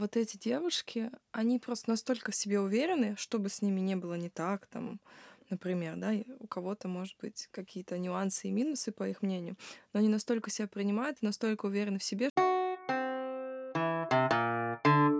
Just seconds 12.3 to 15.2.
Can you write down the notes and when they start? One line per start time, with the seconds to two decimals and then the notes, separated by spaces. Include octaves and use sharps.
12.37 F#4
12.89 C4
13.75 E3
14.11 C3
14.31 A#2
14.85 D3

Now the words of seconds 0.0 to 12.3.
вот эти девушки, они просто настолько в себе уверены, что бы с ними не было не так, там, например, да, у кого-то, может быть, какие-то нюансы и минусы, по их мнению, но они настолько себя принимают, настолько уверены в себе,